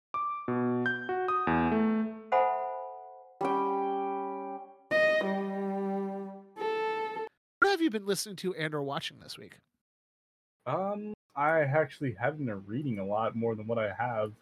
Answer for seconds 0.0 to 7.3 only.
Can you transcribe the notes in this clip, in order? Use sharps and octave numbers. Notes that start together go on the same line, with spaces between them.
D6
B2
G6
F#4
D#6
E2
A3
A4 C5 E5 F#5 G#5 B5
G3 C#4 G5
D#5
G3
A4